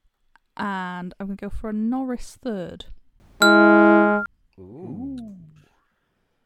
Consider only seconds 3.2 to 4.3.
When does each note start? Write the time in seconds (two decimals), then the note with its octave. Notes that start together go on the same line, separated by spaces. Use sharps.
3.42 G#3 E4 F6